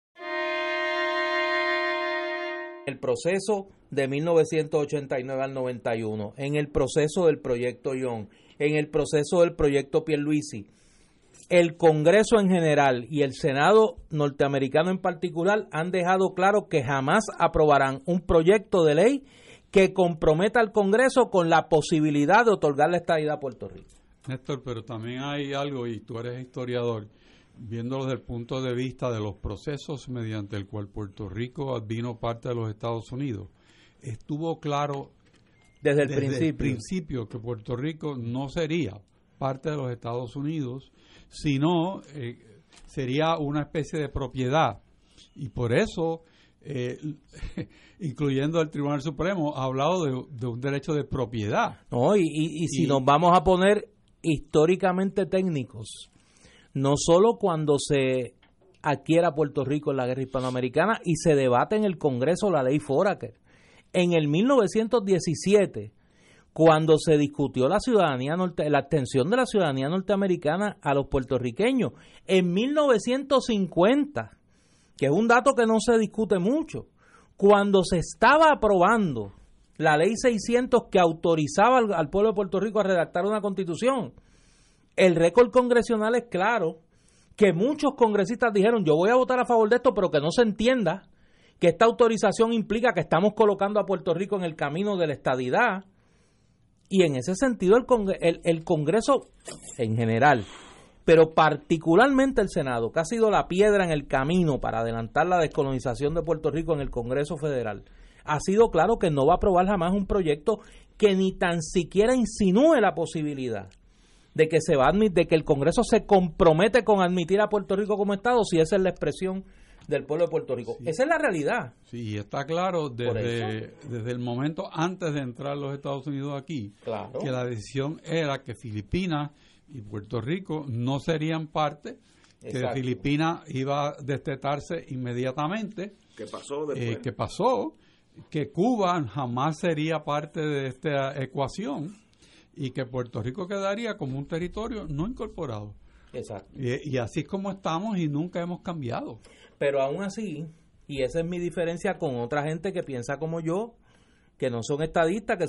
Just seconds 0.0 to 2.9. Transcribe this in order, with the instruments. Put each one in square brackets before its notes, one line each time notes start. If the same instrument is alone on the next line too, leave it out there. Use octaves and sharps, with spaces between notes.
[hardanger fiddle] D#4 F4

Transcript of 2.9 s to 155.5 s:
el proceso de 1989 al 91, en el proceso del proyecto Young, en el proceso del proyecto Pierluisi, el Congreso en general y el Senado norteamericano en particular han dejado claro que jamás aprobarán un proyecto de ley que comprometa al Congreso con la posibilidad de otorgar la estadidad a Puerto Rico. Néstor, pero también hay algo, y tú eres historiador, viéndolo desde el punto de vista de los procesos mediante el cual Puerto Rico vino parte de los Estados Unidos, estuvo claro desde el desde principio. el principio que Puerto Rico no sería parte de los Estados Unidos, sino eh, sería una especie de propiedad. Y por eso, eh, incluyendo el Tribunal Supremo, ha hablado de, de un derecho de propiedad. No, y, y- y si Y- nos vamos a poner históricamente técnicos, no solo cuando se adquiera Puerto Rico en la guerra hispanoamericana y se debate en el Congreso la ley Foraker, en el 1917, cuando se discutió la ciudadanía la extensión de la ciudadanía norteamericana a los puertorriqueños, en 1950, que es un dato que no se discute mucho, cuando se estaba aprobando la ley 600 que autorizaba al, al pueblo de Puerto Rico a redactar una constitución, el récord congresional es claro que muchos congresistas dijeron yo voy a votar a favor de esto, pero que no se entienda que esta autorización implica que estamos colocando a Puerto Rico en el camino de la estadidad. Y en ese sentido el, el, el Congreso en general, pero particularmente el Senado, que ha sido la piedra en el camino para adelantar la descolonización de Puerto Rico en el Congreso Federal, ha sido claro que no va a aprobar jamás un proyecto que ni tan siquiera insinúe la posibilidad de que se va a admit- de que el Congreso se compromete con admitir a Puerto Rico como Estado si esa es la expresión del pueblo de Puerto Rico. Esa es la realidad. Sí, está claro desde, desde el momento antes de entrar los Estados Unidos aquí, Claro. que la decisión era que Filipinas y Puerto Rico no serían parte, que. Filipinas iba a destetarse inmediatamente, ¿Qué pasó después? eh, que pasó, que Cuba jamás sería parte de esta ecuación y que Puerto Rico quedaría como un territorio no incorporado. Exacto. Y, y así es como estamos y nunca hemos cambiado. Pero aún así, y esa es mi diferencia con otra gente que piensa como yo, que no son estadistas, que